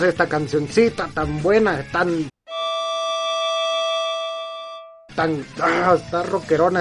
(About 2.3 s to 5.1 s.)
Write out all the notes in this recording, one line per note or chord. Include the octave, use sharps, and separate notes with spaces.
E5 D6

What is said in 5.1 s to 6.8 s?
tan, ah, está rockerona,